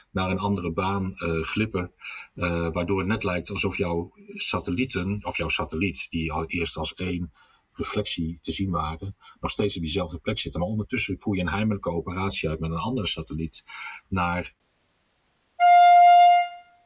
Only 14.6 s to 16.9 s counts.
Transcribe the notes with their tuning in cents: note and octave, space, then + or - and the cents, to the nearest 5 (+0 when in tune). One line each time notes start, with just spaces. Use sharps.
F5 +15